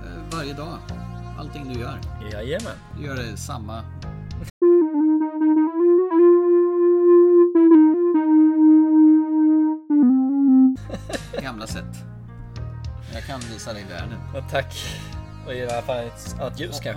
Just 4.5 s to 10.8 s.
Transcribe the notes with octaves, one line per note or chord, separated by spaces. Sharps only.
F4
D#4
D4
D#4
D#4
D#4
D#4
E4
F4
F#4
E4
F4
E4
E4
D#4
F4
D#4
D4
B3
C4
C#4
C4